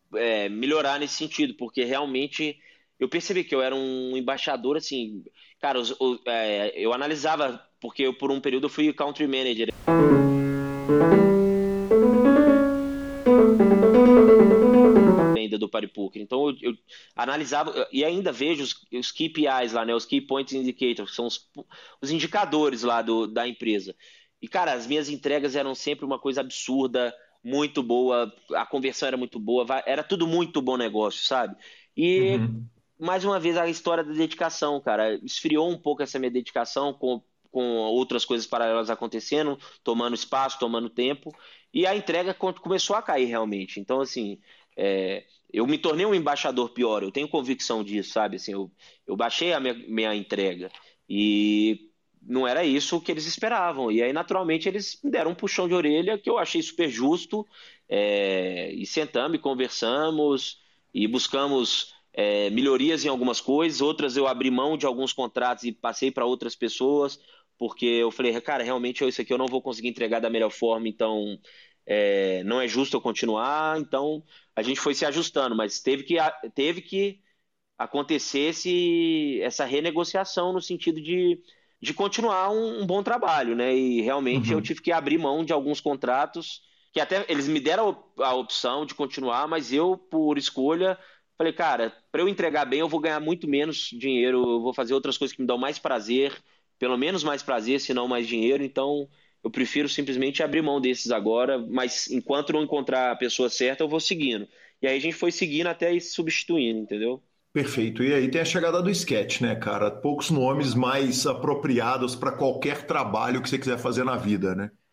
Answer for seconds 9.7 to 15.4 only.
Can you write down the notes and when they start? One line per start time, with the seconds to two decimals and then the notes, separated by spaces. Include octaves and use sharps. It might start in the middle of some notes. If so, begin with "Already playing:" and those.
9.87 E3
9.99 D3
10.10 C#3
10.89 D3
11.00 E3
11.11 G3
11.91 A3
12.02 B3
12.13 B3
12.25 C#4
12.36 D4
12.47 C#4
13.26 B3
13.38 A3
13.60 G3
13.71 G3
13.82 A3
13.94 B3
14.05 B3
14.16 A3
14.28 A3
14.39 G3
14.50 A3
14.62 B3
14.73 B3
14.84 A3
14.96 G3
15.07 F#3
15.18 E3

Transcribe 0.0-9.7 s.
é, melhorar nesse sentido, porque realmente eu percebi que eu era um embaixador, assim, cara, os, os, é, eu analisava, porque eu por um período eu fui country manager